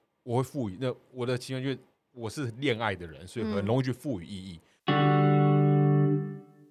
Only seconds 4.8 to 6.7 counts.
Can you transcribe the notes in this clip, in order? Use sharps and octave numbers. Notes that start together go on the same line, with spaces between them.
D3 G3 F#4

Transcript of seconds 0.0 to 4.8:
我会赋予那我的情感，就是我是恋爱的人，所以很嗯。容易去赋予意义，